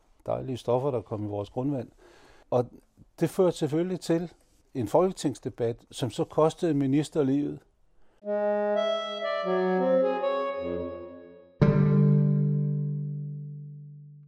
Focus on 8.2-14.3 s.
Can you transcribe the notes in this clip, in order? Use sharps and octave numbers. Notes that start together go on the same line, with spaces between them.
G#3
E5
D5
F#3
C4
G#4
C#5
F2
D3 G3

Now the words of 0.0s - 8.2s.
dejlige stoffer, der kom i vores grundvand. Og det førte selvfølgelig til en folketingsdebat, som så kostede ministerlivet.